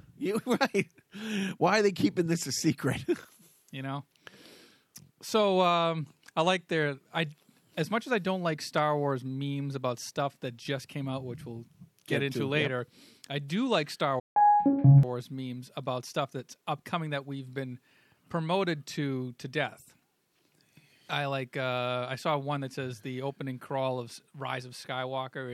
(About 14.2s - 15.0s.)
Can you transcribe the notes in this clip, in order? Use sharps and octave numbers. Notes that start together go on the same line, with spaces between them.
G#5
C#4
C#3